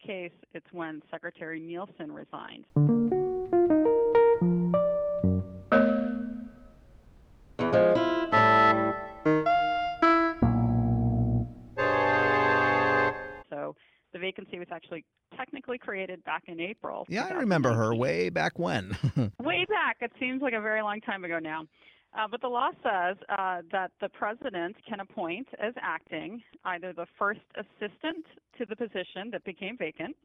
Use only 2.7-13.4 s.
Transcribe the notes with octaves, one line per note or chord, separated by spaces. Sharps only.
D3
A#3
F#4
F4
D#4
A#4
A#4
F3
D5
F#2
A3 B3 A#4 C#5
E2 E3
F3 G#3
E4 F4
A2 G3 A4 E5
D#3
F5
E4
B1 A#2 A#3
G2 B2 G#4 C5 C#5 A5